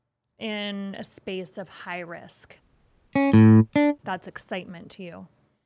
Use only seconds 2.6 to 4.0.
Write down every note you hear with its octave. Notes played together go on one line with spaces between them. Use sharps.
C#4
A2
D4